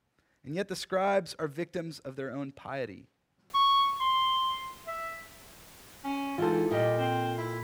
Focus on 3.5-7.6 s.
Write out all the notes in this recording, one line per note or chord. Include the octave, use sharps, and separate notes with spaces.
C#6
C6
E5
C#4
G#2 E3 F4 A4 C5
A#2 G3 D#5
C4
E4